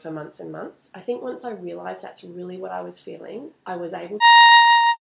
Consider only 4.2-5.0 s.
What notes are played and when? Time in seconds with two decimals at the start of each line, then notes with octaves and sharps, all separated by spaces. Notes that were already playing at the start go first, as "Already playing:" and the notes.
Already playing: A#5